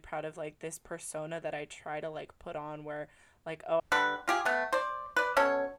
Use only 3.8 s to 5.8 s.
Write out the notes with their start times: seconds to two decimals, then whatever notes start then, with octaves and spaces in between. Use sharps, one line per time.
3.92 D3 G3 B4
4.28 F4 G4 G#4
4.45 A3 B3
4.73 C5 D5
5.16 B4 D5
5.36 B2 C#4 A4 C#5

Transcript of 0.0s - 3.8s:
proud of like this persona that I try to like put on where like oh